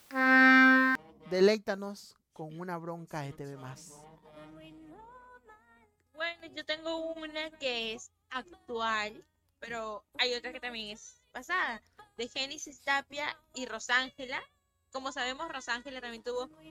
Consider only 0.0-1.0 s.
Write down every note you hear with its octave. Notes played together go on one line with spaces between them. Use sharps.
C4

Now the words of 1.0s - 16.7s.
deleítanos con una bronca de TV más. Yo tengo una que es actual, pero hay otra que también es pasada, de Genesis Tapia y Rosángela. Como sabemos, Rosángela también tuvo